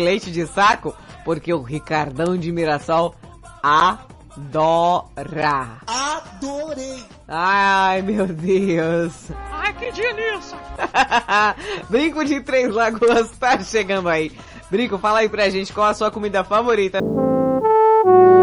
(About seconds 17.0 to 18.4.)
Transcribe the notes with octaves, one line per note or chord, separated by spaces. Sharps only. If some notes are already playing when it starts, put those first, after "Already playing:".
Already playing: A1 G2 E3 A3
C4
A4
A1 A2 G3 F#4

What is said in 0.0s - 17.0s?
leite de saco? Porque o Ricardão de Mirassol adora. Adorei! Ai, meu Deus. Ai, que delícia! Brinco de Três Lagoas tá chegando aí. Brinco, fala aí pra gente qual a sua comida favorita